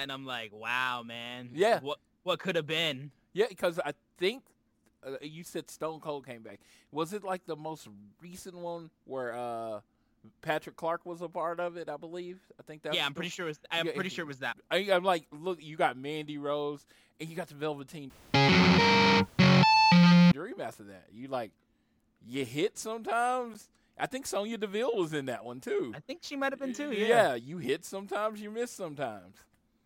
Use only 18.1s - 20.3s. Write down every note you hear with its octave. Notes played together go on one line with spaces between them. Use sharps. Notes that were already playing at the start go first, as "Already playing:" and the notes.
C#4 G#4
F2 F#3
G2 A#4
C#3 F#3
A5
F3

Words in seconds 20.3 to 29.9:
Dream after that. You like, you hit sometimes. I think Sonya Deville was in that one too. I think she might have been too. Yeah. you hit sometimes, you miss sometimes.